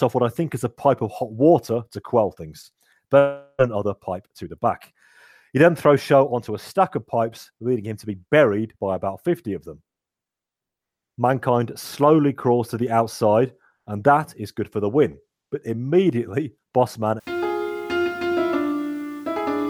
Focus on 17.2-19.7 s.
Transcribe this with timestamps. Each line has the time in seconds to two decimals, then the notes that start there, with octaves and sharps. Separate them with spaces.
17.27 F4
17.42 G#4
17.90 F4
18.06 F4
18.21 F4
18.37 E4
18.53 D4
19.26 E4
19.36 G#4
19.47 D4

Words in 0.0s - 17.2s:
off what I think is a pipe of hot water to quell things, then another pipe to the back. He then throws Show onto a stack of pipes, leading him to be buried by about 50 of them. Mankind slowly crawls to the outside, and that is good for the win. But immediately, Bossman